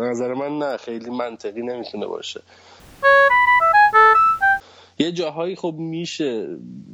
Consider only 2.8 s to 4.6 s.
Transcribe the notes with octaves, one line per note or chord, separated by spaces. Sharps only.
C#5
B5
B5
E5
G#5
A4
E6
G5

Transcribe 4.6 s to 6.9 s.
یه جاهایی خب میشه